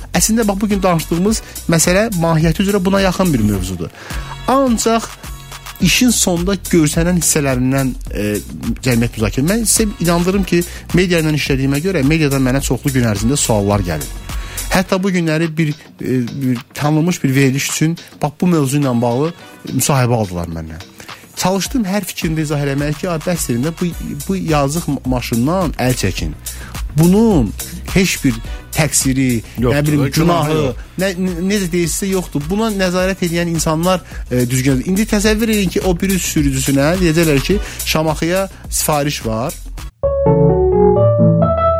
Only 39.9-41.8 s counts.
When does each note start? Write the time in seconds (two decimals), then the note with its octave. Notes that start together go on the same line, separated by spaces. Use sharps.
40.03 C#2 C#5
40.26 C#3 E3 A4
40.49 C#2 F#4
40.72 B2 F#3 G#4
40.96 A2 D5
41.19 E3 A3
41.41 E2 E5
41.57 E5